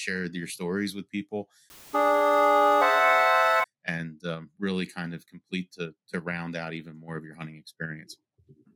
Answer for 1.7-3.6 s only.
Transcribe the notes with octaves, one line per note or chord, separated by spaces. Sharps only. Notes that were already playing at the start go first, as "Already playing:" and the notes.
D4 G#4
C5 E5 F#5 A5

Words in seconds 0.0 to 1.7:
share your stories with people